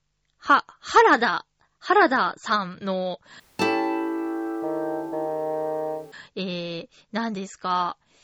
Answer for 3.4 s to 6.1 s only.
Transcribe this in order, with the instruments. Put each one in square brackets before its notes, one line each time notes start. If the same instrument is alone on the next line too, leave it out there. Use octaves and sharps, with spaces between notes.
[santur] C#4 G4 A4 [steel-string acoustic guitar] E4 A5
[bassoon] D#3
D#3